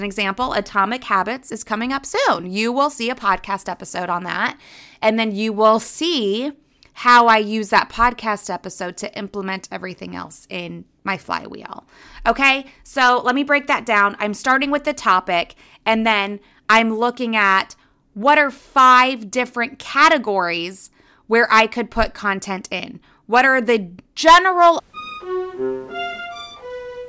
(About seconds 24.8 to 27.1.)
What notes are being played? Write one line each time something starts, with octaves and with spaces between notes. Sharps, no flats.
D#6
F#4
C3
F5
D6
B4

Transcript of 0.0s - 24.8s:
example, Atomic Habits is coming up soon. You will see a podcast episode on that, and then you will see how I use that podcast episode to implement everything else in my flywheel. Okay, so let me break that down. I'm starting with the topic and then I'm looking at what are five different categories where I could put content in. What are the general